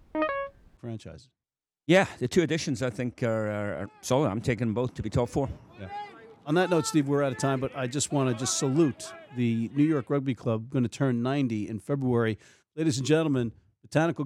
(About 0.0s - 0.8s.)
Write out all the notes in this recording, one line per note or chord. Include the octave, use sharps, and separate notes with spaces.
D#4
D#5
C#5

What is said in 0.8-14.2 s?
franchises. Yeah, the two additions I think are, are, are solid. I'm taking them both to be top four. Yeah. On that note, Steve, we're out of time, but I just want to just salute the New York Rugby Club, going to turn 90 in February. Ladies and gentlemen, Botanical